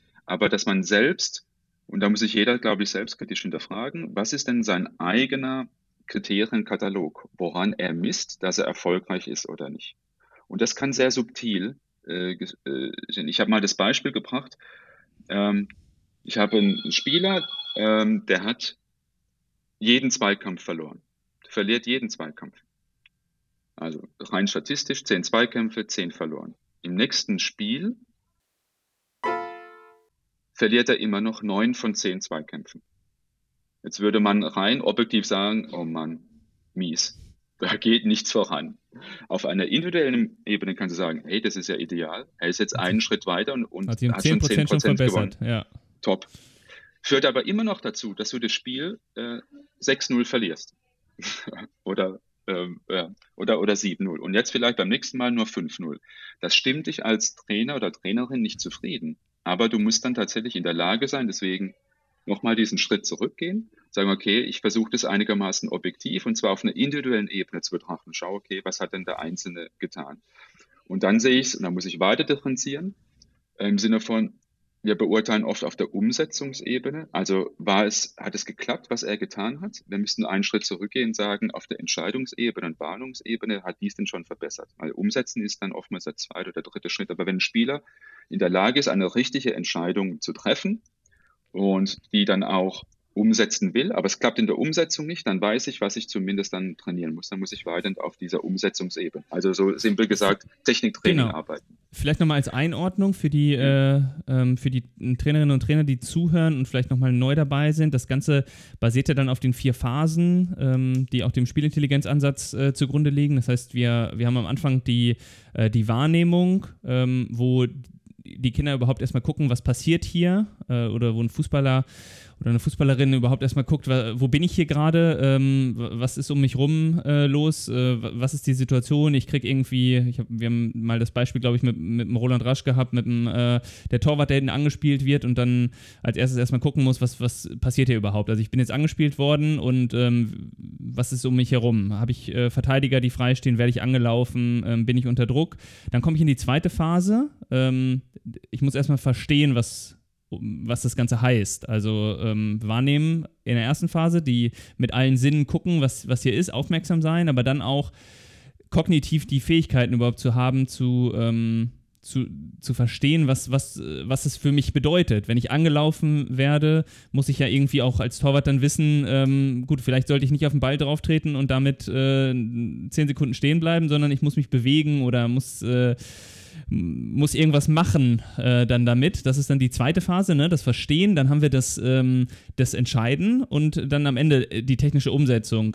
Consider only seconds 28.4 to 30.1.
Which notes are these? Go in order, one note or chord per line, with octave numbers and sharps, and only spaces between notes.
F4 A4 B5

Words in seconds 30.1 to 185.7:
verliert er immer noch neun von zehn Zweikämpfen. Jetzt würde man rein objektiv sagen, oh Mann, mies. Da geht nichts voran. Auf einer individuellen Ebene kannst du sagen, hey, das ist ja ideal. Er ist jetzt einen Schritt weiter und, und hat, hat schon 10%, schon verbessert. Gewonnen. Ja. Top. Führt aber immer noch dazu, dass du das Spiel äh, 6-0 verlierst. oder, ähm, äh, oder, oder 7-0. Und jetzt vielleicht beim nächsten Mal nur 5-0. Das stimmt dich als Trainer oder Trainerin nicht zufrieden. Aber du musst dann tatsächlich in der Lage sein, deswegen nochmal diesen Schritt zurückgehen, sagen, okay, ich versuche das einigermaßen objektiv und zwar auf einer individuellen Ebene zu betrachten. Schau, okay, was hat denn der Einzelne getan? Und dann sehe ich es, und dann muss ich weiter differenzieren, im Sinne von, wir beurteilen oft auf der Umsetzungsebene. Also war es, hat es geklappt, was er getan hat? Wir müssen einen Schritt zurückgehen und sagen, auf der Entscheidungsebene und Warnungsebene hat dies denn schon verbessert. Weil umsetzen ist dann oftmals der zweite oder dritte Schritt. Aber wenn ein Spieler in der Lage ist, eine richtige Entscheidung zu treffen, und die dann auch umsetzen will, aber es klappt in der Umsetzung nicht, dann weiß ich, was ich zumindest dann trainieren muss. Dann muss ich weiter auf dieser Umsetzungsebene, also so simpel gesagt, Techniktraining genau. arbeiten. Vielleicht nochmal als Einordnung für die, äh, ähm, für die Trainerinnen und Trainer, die zuhören und vielleicht nochmal neu dabei sind. Das Ganze basiert ja dann auf den vier Phasen, ähm, die auch dem Spielintelligenzansatz äh, zugrunde liegen. Das heißt, wir, wir haben am Anfang die, äh, die Wahrnehmung, ähm, wo die Kinder überhaupt erstmal gucken, was passiert hier, äh, oder wo ein Fußballer oder eine Fußballerin überhaupt erstmal guckt, wo bin ich hier gerade, ähm, was ist um mich rum äh, los, äh, was ist die Situation. Ich kriege irgendwie, ich hab, wir haben mal das Beispiel, glaube ich, mit, mit dem Roland Rasch gehabt, mit dem äh, der Torwart, der angespielt wird und dann als erstes erstmal gucken muss, was, was passiert hier überhaupt. Also ich bin jetzt angespielt worden und ähm, was ist um mich herum? Habe ich äh, Verteidiger, die freistehen, werde ich angelaufen, ähm, bin ich unter Druck? Dann komme ich in die zweite Phase. Ähm, ich muss erstmal verstehen, was was das Ganze heißt. Also ähm, wahrnehmen in der ersten Phase, die mit allen Sinnen gucken, was, was hier ist, aufmerksam sein, aber dann auch kognitiv die Fähigkeiten überhaupt zu haben, zu, ähm, zu, zu verstehen, was, was, was es für mich bedeutet. Wenn ich angelaufen werde, muss ich ja irgendwie auch als Torwart dann wissen, ähm, gut, vielleicht sollte ich nicht auf den Ball drauf treten und damit äh, zehn Sekunden stehen bleiben, sondern ich muss mich bewegen oder muss. Äh, muss irgendwas machen äh, dann damit. Das ist dann die zweite Phase, ne? das Verstehen. Dann haben wir das, ähm, das Entscheiden und dann am Ende die technische Umsetzung.